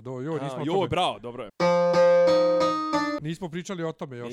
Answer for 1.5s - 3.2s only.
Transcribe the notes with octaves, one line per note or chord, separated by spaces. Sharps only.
F3
F3
D#4
D#4
D4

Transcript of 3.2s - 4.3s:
Nismo pričali o tome još.